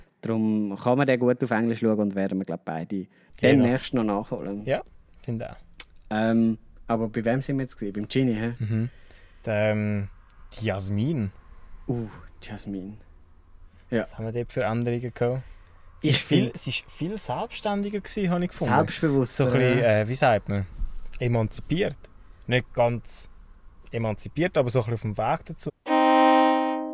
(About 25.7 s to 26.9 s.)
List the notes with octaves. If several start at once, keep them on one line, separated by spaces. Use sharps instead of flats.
C4 D#4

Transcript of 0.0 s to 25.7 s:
Darum kann man den gut auf Englisch schauen und werden wir, glaube beide Genau. demnächst noch nachholen. Ja, finde ich auch. Ähm, aber bei wem sind wir jetzt? Gewesen? Beim Genie, hä? Mhm. Der, ähm, die Jasmin, Uh, Jasmin. was haben wir dort für Änderungen gehabt? Sie ist viel, sie ist viel selbstständiger gewesen, habe ich gefunden. Selbstbewusst. so ein bisschen, äh, wie sagt man, emanzipiert. Nicht ganz emanzipiert, aber so ein bisschen auf dem Weg dazu.